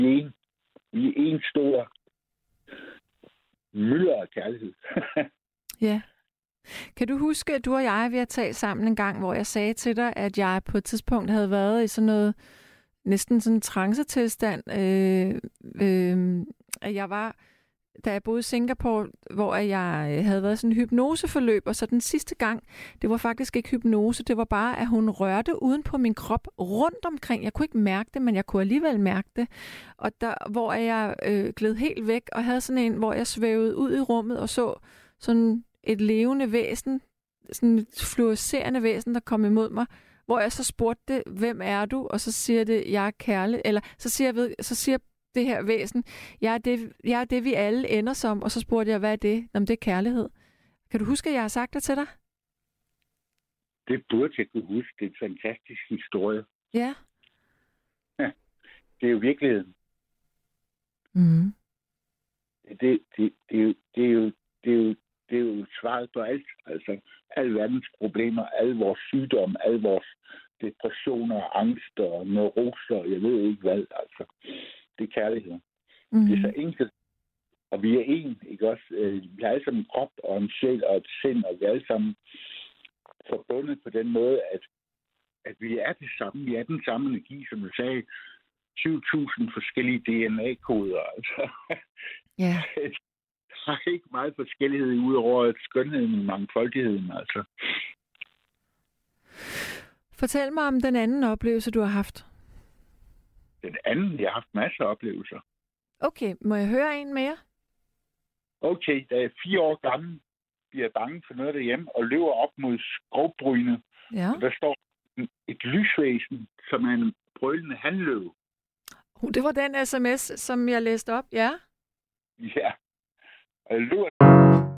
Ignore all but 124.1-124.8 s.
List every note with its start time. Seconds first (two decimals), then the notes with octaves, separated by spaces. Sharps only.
124.21 C#3
124.23 F#2
124.26 E3